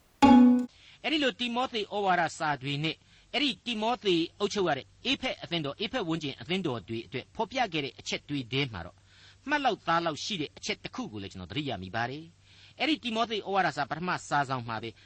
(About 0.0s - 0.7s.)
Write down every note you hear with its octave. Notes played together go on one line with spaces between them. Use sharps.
B3 C#4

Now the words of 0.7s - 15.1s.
အဲ့ဒီလိုတိမောသေဩဝါဒစာတွေနဲ့အဲ့ဒီတိမောသေအုပ်ချုပ်ရတဲ့အေဖက်အသင်းတော်အေဖက်ဝန်းကျင်အသင်းတော်တွေအတွက်ဖော်ပြခဲ့တဲ့အချက်တွေထဲမှာတော့မှတ်လောက်သားလောက်ရှိတဲ့အချက်တစ်ခုကိုလည်းကျွန်တော်သတိရမိပါတယ်အဲ့ဒီတိမောသေဩဝါဒစာပထမစာဆောင်မှာပဲ